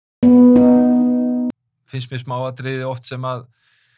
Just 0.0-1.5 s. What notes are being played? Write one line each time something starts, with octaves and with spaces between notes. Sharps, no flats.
B3
D#4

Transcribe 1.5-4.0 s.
finnst mér smáatriði oft sem að,